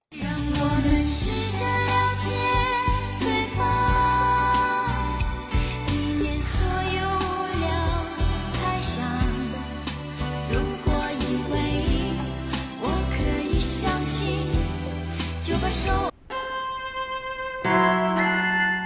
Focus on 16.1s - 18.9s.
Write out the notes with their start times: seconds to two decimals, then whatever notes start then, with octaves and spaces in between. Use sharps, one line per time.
16.30 C5
17.65 F#3 E4 C6
18.18 A5 F#6 C7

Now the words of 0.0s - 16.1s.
让我们试着手。